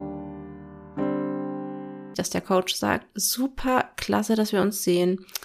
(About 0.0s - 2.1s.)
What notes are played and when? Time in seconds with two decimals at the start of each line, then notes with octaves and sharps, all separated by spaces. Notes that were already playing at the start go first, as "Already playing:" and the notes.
Already playing: D#2 D3 G3 D4
0.97 D3 G3 C4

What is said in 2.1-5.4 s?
dass der Coach sagt, super, klasse, dass wir uns sehen